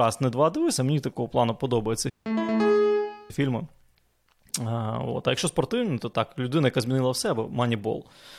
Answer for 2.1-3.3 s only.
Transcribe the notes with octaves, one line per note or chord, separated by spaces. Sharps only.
A3
E4
A3
G#4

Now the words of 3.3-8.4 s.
фільми. А, от. а якщо спортивний, то так, людина, яка змінила все, або Moneyball.